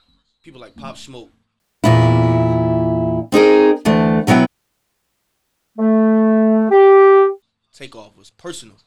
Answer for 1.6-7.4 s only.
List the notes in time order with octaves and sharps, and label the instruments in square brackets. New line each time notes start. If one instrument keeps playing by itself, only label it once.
[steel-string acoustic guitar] E2 A#2 E4
C4 D#4 G#4 A#4
D2 E3 A3
B2 F#3 B3 E4 G5
[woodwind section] A3
G4